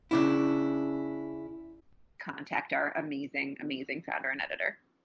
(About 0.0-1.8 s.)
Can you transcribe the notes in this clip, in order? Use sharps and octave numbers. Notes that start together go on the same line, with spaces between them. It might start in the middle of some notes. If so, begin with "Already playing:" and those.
C#3 D4 E4